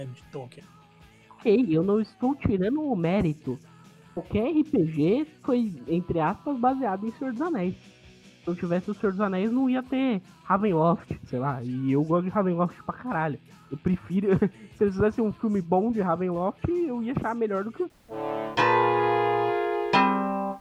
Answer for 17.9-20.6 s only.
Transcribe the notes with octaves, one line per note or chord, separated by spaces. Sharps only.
A2 D3 A3
A#2 F4 G#4 A#4 B4 A5
G3 C4